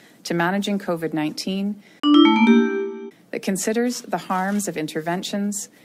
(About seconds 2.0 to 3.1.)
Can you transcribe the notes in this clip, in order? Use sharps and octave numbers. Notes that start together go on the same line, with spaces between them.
D4
E4
A3
A#3
G4